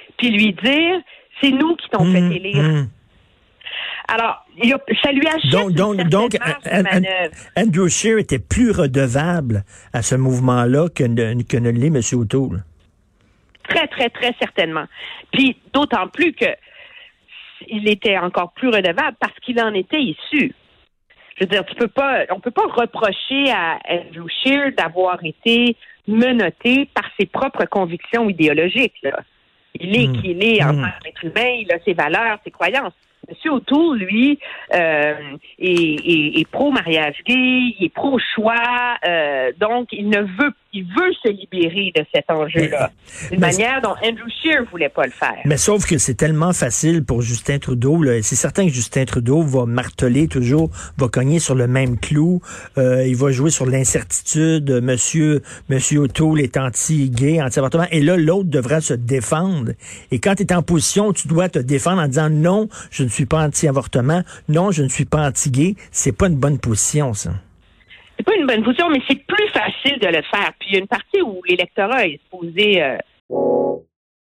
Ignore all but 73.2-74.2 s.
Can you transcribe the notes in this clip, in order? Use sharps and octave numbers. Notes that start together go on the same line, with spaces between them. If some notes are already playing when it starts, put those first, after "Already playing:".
E2 B2 A#3 C#4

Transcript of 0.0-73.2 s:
puis lui dire c'est nous qui t'ont Hum, fait élire. hum. Alors, il y a- ça lui achète Donc, donc, donc An- An-. Andrew Scheer était plus redevable à ce mouvement-là que ne, que ne l'est M. O'Toole. Très, très, très certainement. Puis, d'autant plus que il était encore plus redevable parce qu'il en était issu. Je veux dire, tu peux pas, on peut pas reprocher à Andrew Scheer d'avoir été menotté par ses propres convictions idéologiques. Là. Il est Mm. qui il est en Mm. tant qu'être humain, il a ses valeurs, ses croyances. Monsieur O'Toole, lui, euh, est, pro-mariage gay, il est pro-choix, euh, donc il ne veut, il veut se libérer de cet enjeu-là. D'une Mais- manière dont Andrew Scheer voulait pas le faire. Mais sauf que c'est tellement facile pour Justin Trudeau. là. C'est certain que Justin Trudeau va marteler toujours, va cogner sur le même clou. Euh, il va jouer sur l'incertitude. Monsieur, Monsieur O'Toole est anti-gay, anti-avortement. Et là, l'autre devra se défendre. Et quand tu es en position, tu dois te défendre en disant non, je ne suis pas anti-avortement. Non, je ne suis pas anti-gay. C'est pas une bonne position, ça. C'est pas une bonne position, mais c'est plus facile de le faire. Puis il y a une partie où l'électorat est supposé, euh,